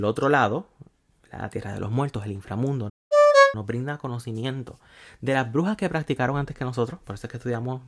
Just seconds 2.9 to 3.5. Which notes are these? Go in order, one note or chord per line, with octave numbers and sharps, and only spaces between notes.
D5
C#5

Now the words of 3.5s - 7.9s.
nos brinda conocimiento de las brujas que practicaron antes que nosotros, por eso es que estudiamos